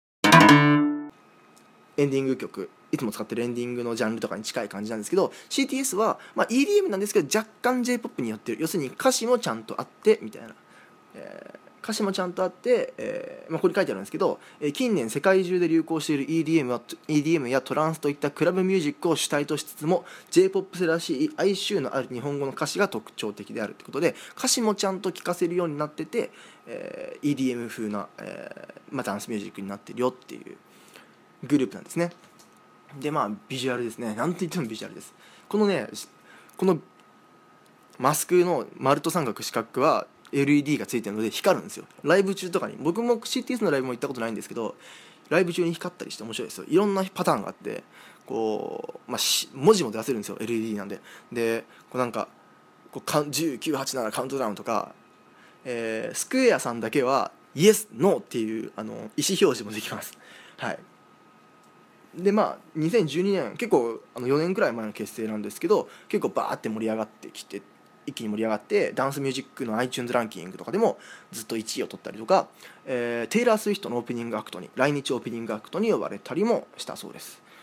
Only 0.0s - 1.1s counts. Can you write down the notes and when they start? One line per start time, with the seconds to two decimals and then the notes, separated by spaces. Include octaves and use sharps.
0.24 G#2
0.32 E2
0.40 G#2
0.49 D3